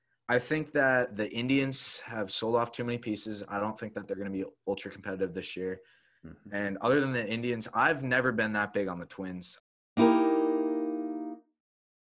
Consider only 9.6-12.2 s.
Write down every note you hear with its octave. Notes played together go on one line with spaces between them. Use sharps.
A#3 D#4 E4 G4 A#4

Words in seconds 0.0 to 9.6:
I think that the Indians have sold off too many pieces. I don't think that they're going to be ultra competitive this year. Mhm. And other than the Indians, I've never been that big on the Twins.